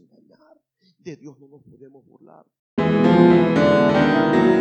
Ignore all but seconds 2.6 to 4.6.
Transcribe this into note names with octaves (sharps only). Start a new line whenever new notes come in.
E3 G#3
B2
F3
B3
E3
E4
D3 G#3
B2
D3
D#3 B3
E4
F#3 A#3